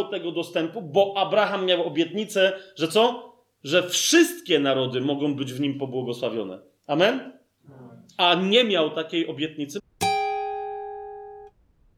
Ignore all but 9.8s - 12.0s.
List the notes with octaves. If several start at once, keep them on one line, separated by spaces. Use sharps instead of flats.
G#4 G5